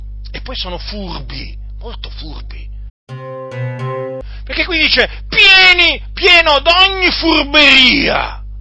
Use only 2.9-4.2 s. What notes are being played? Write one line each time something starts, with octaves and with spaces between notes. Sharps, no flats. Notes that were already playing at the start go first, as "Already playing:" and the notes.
C3
B2
C3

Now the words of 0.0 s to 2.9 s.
E poi sono furbi, molto furbi.